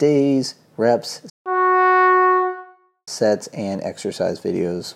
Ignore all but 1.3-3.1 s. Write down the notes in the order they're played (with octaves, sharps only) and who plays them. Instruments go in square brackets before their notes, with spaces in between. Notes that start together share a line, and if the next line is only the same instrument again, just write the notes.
[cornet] F#4